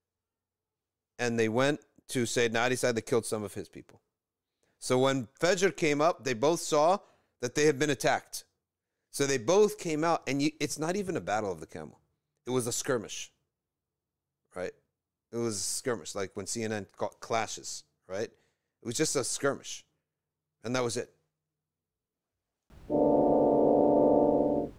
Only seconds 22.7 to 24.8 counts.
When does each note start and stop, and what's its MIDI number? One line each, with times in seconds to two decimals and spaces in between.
22.90 24.62 32
22.90 24.62 38
22.90 24.62 49
22.90 24.62 58
22.90 24.62 59
22.90 24.62 62